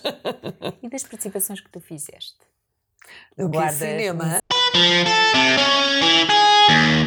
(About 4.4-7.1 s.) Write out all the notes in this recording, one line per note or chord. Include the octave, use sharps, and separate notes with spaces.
B4
F3
A4
C3
C#4
E3
G#4
D#2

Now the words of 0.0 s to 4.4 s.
E das participações que tu fizeste? O que cinema?